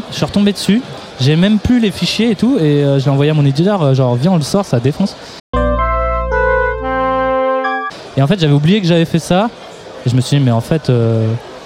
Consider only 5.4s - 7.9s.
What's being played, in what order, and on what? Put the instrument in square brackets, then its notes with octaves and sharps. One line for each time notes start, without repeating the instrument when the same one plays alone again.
[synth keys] A#1 [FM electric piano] B3 D5 [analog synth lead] C5
[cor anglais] E5 [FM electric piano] C6
[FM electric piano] A4 [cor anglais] B4
[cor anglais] C4
[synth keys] G5 D6 G#6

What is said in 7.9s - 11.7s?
Et en fait, j'avais oublié que j'avais fait ça. Et je me suis dit, mais en fait, euh,